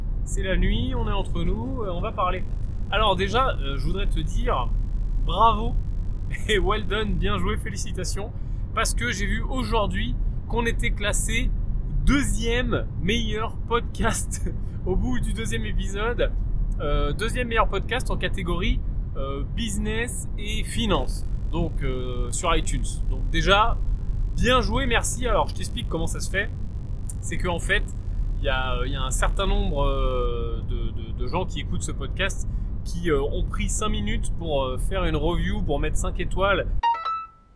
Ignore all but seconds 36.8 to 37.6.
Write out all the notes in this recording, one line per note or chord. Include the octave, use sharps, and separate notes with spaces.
A#5
E5
E6